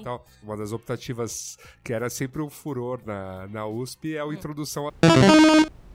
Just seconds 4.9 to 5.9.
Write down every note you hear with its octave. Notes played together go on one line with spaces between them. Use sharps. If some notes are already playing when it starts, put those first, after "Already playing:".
E3
E4
C3
G3
D#4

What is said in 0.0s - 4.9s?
tal. Uma das optativas que era sempre um furor na, na USP é o Introdução à